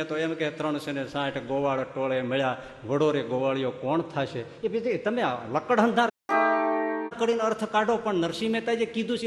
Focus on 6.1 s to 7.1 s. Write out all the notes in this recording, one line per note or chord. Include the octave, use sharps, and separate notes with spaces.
A3 D#4 G4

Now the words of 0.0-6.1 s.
તો એમ કે ત્રણસો ને સાઠ ગોવાળ ટોળે મળ્યા. વડોરે ગોવાળીઓ કોણ થશે? એ બીજી તમે લકડહંધાર